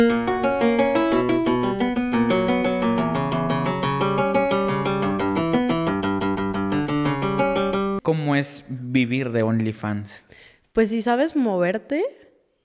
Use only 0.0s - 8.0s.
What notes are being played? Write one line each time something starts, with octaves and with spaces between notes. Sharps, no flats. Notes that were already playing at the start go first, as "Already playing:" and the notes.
Already playing: A#3
A#2
F#4
C#4
A#3
C#4
E4
B2
E4
B2
G3
B3
B3
A#2
F#3
B3
F#3
A#2
E2
C#3
E2
C#3
F#3
C#3
G3
C#4
C#4
G3
C#3
G3
G2
G2
E3
B3
E3
G2
G2
G2
G2
G2
D3
D3
C#3
G3
C#4
G3
G3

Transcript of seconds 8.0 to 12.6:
¿Cómo es vivir de OnlyFans? Pues si sabes moverte,